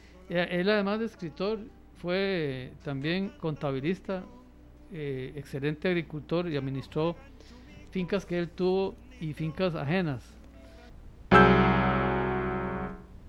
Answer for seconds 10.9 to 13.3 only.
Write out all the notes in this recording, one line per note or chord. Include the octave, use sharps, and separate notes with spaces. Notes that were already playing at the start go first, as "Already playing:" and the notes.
C2 F#3 G#4 E6 G6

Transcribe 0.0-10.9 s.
Él además de escritor fue también contabilista, eh, excelente agricultor y administró fincas que él tuvo y fincas ajenas.